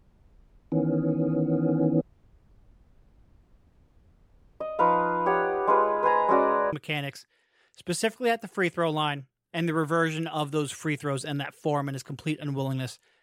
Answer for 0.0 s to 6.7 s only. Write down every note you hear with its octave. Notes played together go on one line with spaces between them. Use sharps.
D#3 E3 B3 C#4
D#5
F3 D#4 B4 F5
G4 C#5 F#5
G#3 F4 B4
B4 C5 G#5 A#5
G#3 C#4 F#4 D5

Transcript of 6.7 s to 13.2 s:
mechanics, specifically at the free throw line and the reversion of those free throws and that form and his complete unwillingness